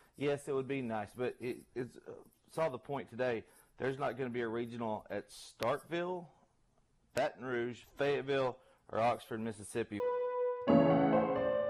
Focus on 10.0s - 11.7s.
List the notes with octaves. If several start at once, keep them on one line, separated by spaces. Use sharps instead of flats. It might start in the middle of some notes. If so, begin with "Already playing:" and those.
Already playing: B4
C#3 E3 A3 C#4 C#5
F#5
C5
D5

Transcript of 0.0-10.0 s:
Yes, it would be nice, but it, it's uh, saw the point today. There's not going to be a regional at Starkville, Baton Rouge, Fayetteville, or Oxford, Mississippi.